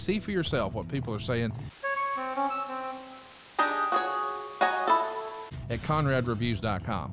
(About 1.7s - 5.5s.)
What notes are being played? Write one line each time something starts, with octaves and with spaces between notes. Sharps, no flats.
C#5
C#6
C4
C#4
E6
C4
D4 D#4 G4 G#4 A#5
F#4 G#4 C#5
F#4 C#5 D#5 G#5 A#5
E4 A4